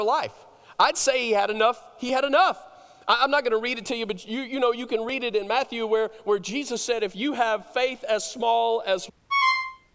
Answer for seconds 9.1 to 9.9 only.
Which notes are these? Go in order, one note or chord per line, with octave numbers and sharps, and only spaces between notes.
C#6
C6